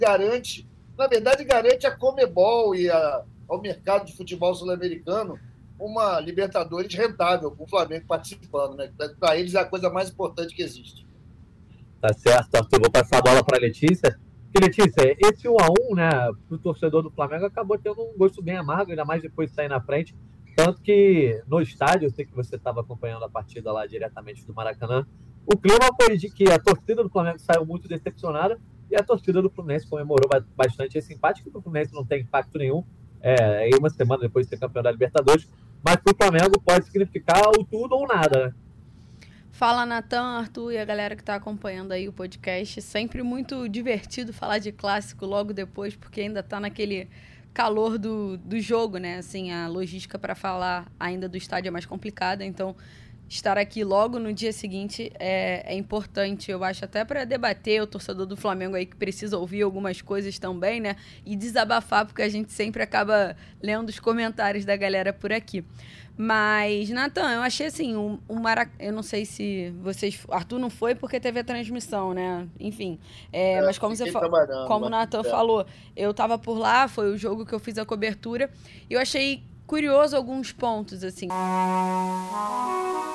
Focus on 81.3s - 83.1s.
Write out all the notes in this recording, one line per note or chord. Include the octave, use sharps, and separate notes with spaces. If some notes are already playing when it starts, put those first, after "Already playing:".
Already playing: F#3
G#3
B3
F#4
F#4
D#4